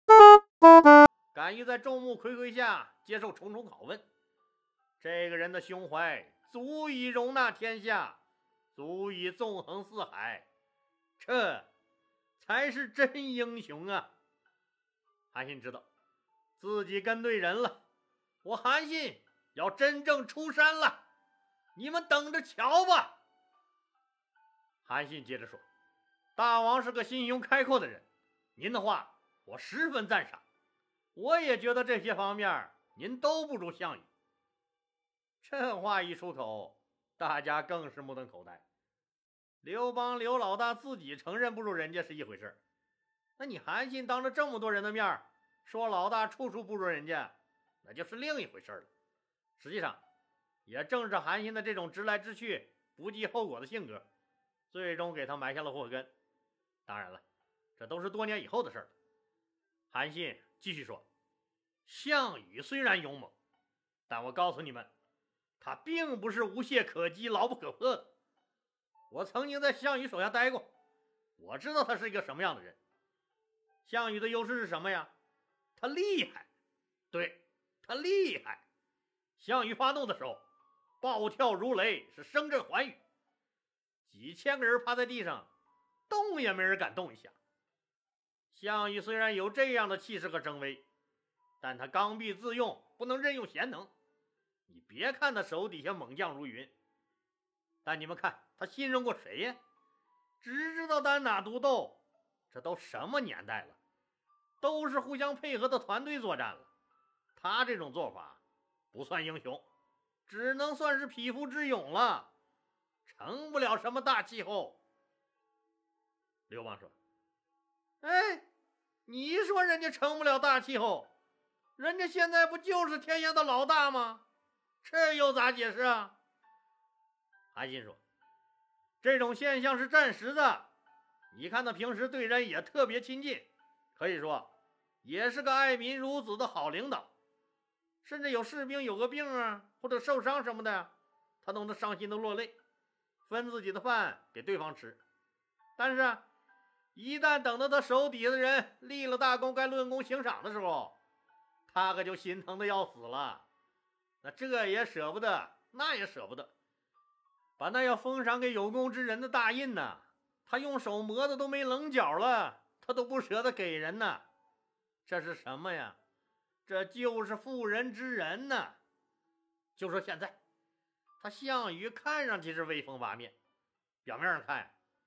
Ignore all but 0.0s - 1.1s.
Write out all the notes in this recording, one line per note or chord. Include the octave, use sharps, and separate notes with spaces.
A4
G#4
E4
D4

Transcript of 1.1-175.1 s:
敢于在众目睽睽下接受重重拷问，这个人的胸怀足以容纳天下，足以纵横四海，这才是真英雄啊！韩信知道自己跟对人了。我韩信要真正出山了，你们等着瞧吧。韩信接着说：“大王是个心胸开阔的人，您的话我十分赞赏。我也觉得这些方面您都不如项羽。”这话一出口，大家更是目瞪口呆。刘邦刘老大自己承认不如人家是一回事那你韩信当着这么多人的面说老大处处不如人家。那就是另一回事了。实际上，也正是韩信的这种直来直去、不计后果的性格，最终给他埋下了祸根。当然了，这都是多年以后的事了。韩信继续说：“项羽虽然勇猛，但我告诉你们，他并不是无懈可击、牢不可破的。我曾经在项羽手下待过，我知道他是一个什么样的人。项羽的优势是什么呀？他厉害，对。”他厉害，项羽发怒的时候，暴跳如雷，是声震寰宇，几千个人趴在地上，动也没人敢动一下。项羽虽然有这样的气势和征威，但他刚愎自用，不能任用贤能。你别看他手底下猛将如云，但你们看他信任过谁呀？只知道单打独斗，这都什么年代了？都是互相配合的团队作战了。他这种做法不算英雄，只能算是匹夫之勇了，成不了什么大气候。刘邦说：“哎，你说人家成不了大气候，人家现在不就是天下的老大吗？这又咋解释啊？”韩信说：“这种现象是暂时的，你看他平时对人也特别亲近，可以说也是个爱民如子的好领导。”甚至有士兵有个病啊，或者受伤什么的，他都能伤心的落泪，分自己的饭给对方吃。但是，一旦等到他手底下的人立了大功，该论功行赏的时候，他可就心疼的要死了。那这也舍不得，那也舍不得，把那要封赏给有功之人的大印呢，他用手磨的都没棱角了，他都不舍得给人呢。这是什么呀？这就是妇人之仁呐！就说现在，他项羽看上去是威风八面，表面上看，